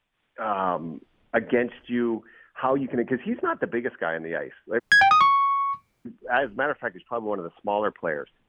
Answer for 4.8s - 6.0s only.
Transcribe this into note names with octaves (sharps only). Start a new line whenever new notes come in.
G#6
G5
D#6
C#6